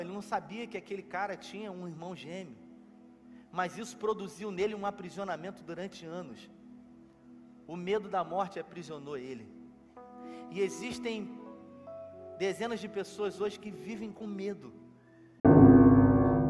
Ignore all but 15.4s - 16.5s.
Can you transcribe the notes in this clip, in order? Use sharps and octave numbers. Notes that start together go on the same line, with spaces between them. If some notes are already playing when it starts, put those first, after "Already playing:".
G#1 C#2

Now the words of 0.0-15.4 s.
Ele não sabia que aquele cara tinha um irmão gêmeo, mas isso produziu nele um aprisionamento durante anos. O medo da morte aprisionou ele. E existem dezenas de pessoas hoje que vivem com medo